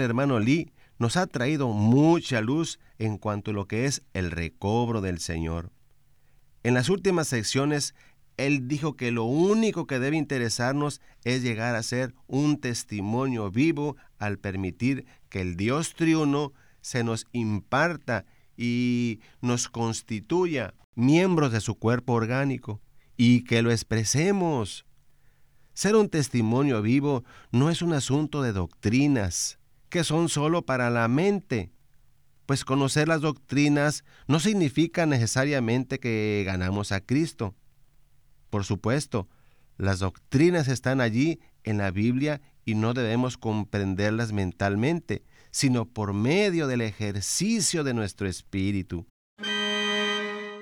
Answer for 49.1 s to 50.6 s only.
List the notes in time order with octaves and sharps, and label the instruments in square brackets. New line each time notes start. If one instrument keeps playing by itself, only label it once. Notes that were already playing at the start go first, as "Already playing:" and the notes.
[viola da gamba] G#3 [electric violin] D#5 B5 [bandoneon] G6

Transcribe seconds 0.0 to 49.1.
hermano Lee nos ha traído mucha luz en cuanto a lo que es el recobro del Señor. En las últimas secciones, él dijo que lo único que debe interesarnos es llegar a ser un testimonio vivo al permitir que el Dios triuno se nos imparta y nos constituya miembros de su cuerpo orgánico y que lo expresemos. Ser un testimonio vivo no es un asunto de doctrinas que son solo para la mente, pues conocer las doctrinas no significa necesariamente que ganamos a Cristo. Por supuesto, las doctrinas están allí en la Biblia y no debemos comprenderlas mentalmente, sino por medio del ejercicio de nuestro espíritu.